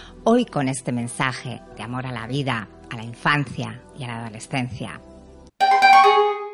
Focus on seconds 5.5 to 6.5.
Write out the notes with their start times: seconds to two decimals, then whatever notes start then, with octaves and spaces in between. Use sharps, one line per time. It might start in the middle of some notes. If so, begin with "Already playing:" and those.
5.61 G5
5.71 C6
5.82 G5
5.93 C#6
6.04 G#4